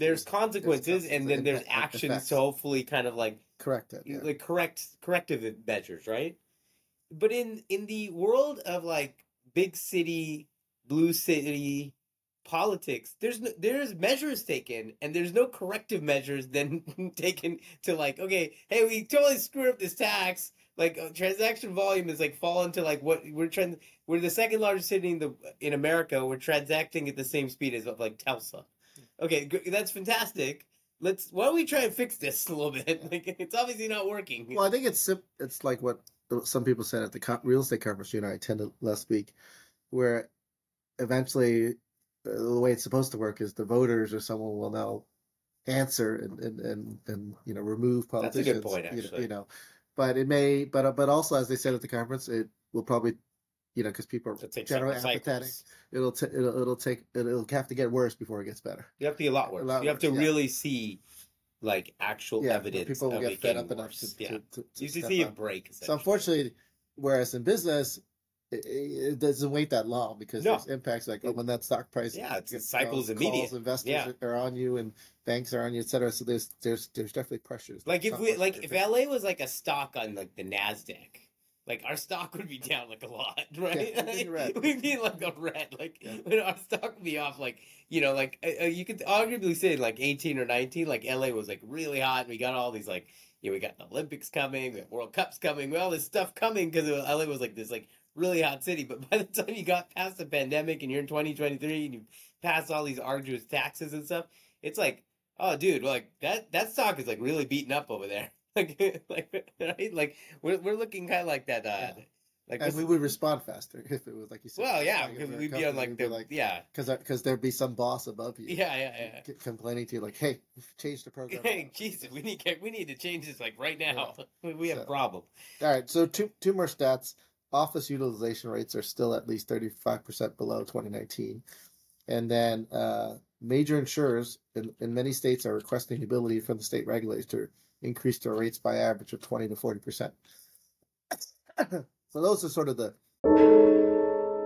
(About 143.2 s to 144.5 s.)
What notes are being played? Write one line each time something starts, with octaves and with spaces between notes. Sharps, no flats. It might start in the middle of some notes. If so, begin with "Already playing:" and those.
G#3 D#4 A4 C#5